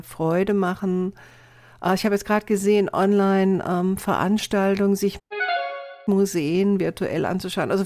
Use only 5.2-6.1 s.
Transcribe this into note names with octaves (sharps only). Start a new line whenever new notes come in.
G#4
F#5
F5
C#5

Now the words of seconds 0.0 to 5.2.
Freude machen, ich habe jetzt gerade gesehen, Online-Veranstaltungen, ähm, sich